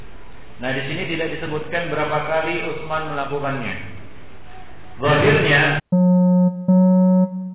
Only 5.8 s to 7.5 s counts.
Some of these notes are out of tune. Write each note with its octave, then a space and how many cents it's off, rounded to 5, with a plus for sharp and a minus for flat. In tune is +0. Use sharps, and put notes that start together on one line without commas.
F#3 -40
F#3 -5